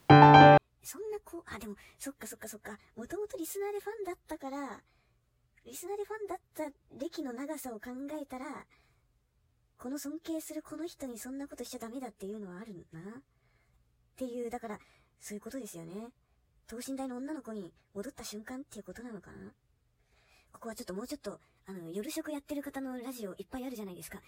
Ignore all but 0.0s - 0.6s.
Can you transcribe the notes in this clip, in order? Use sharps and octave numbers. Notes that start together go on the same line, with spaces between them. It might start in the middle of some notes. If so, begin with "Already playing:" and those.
D3 G5
A5
G5
D4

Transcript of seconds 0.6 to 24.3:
そんなこう、あ、でも、そっかそっかそっか、もともとリスナーでファンだったから、リスナーでファンだった歴の長さを考えたら、この尊敬するこの人にそんなことしちゃダメだっていうのはあるな。っていう、だから、そういうことですよね。等身大の女の子に戻った瞬間っていうことなのかな？ここはちょっともうちょっと、あの、夜食やってる方のラジオいっぱいあるじゃないですか。